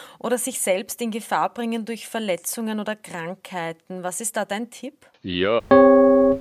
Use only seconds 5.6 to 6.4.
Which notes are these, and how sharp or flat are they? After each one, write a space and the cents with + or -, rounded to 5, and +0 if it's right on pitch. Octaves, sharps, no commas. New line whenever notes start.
C4 +0 G4 +35 C#5 -5